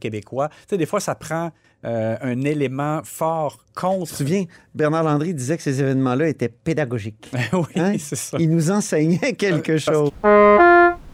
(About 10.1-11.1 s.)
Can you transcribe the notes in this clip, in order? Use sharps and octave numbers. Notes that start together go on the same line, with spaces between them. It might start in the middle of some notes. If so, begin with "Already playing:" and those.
G#3
F4